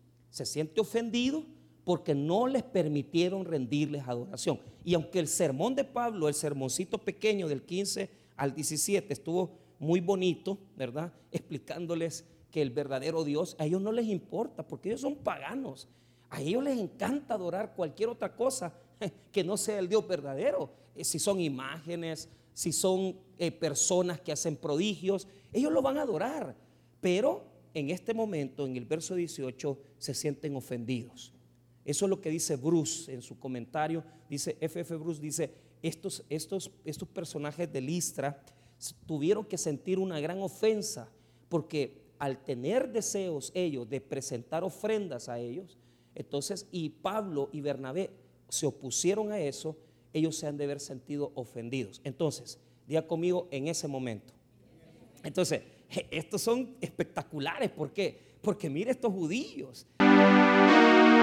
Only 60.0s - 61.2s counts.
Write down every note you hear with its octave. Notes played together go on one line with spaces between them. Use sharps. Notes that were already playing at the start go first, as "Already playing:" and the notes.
Already playing: G3 B3 D4
A#3 D#4 F#4